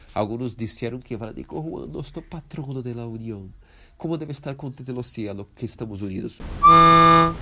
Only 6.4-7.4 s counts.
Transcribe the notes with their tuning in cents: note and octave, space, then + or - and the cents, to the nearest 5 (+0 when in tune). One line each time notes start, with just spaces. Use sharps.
E3 +0 D6 +35